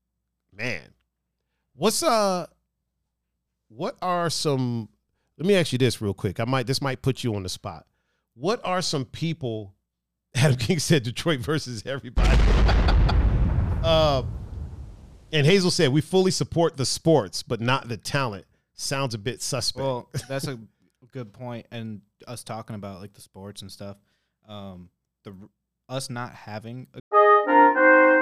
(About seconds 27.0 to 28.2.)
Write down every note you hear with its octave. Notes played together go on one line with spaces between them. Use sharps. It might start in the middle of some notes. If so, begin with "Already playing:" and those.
G#4 D#5
C4 D4 F4 A#4
C4 D#4 F#4 C5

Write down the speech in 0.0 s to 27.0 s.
man, what's uh, what are some? Let me ask you this real quick. I might this might put you on the spot. What are some people? Adam King said Detroit versus everybody. uh, and Hazel said we fully support the sports, but not the talent. Sounds a bit suspect. Well, that's a good point. And us talking about like the sports and stuff, um, the us not having a